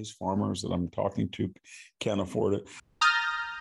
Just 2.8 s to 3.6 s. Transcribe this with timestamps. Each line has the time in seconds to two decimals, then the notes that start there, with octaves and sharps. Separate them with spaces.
3.01 A#5 D#6 F6 G6 A6 A#6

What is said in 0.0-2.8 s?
these farmers that I'm talking to can't afford it.